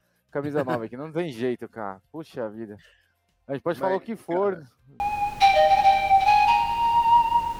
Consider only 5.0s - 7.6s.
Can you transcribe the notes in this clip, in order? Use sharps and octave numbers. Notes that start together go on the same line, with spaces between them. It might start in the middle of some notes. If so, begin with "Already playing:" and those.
Already playing: G#5
G5
D#5
G5
G#5
G5
G5
G#5
A#5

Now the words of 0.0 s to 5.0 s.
camisa nova aqui. Não tem jeito, cara. Puxa vida. A gente pode mas, falar o que for, cara,